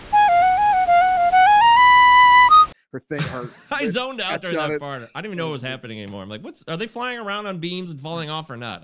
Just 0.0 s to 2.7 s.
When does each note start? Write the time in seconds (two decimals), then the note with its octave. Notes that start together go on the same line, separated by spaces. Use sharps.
0.13 G#5
0.28 F5
0.42 F#5
0.58 G#5
0.73 F#5
0.87 F5
1.01 F#5
1.17 F5
1.32 F#5
1.47 G#5
1.61 A#5
1.77 B5
2.50 D#6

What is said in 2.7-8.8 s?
her thing. Her, I zoned out catch during on that it. part. I didn't even know what was happening anymore. I'm like, what's are they flying around on beams and falling off or not?